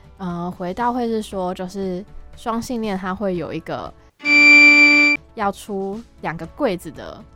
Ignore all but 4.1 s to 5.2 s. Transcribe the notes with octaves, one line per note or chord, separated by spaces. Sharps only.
D4 D7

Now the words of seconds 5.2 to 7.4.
要出两个柜子的。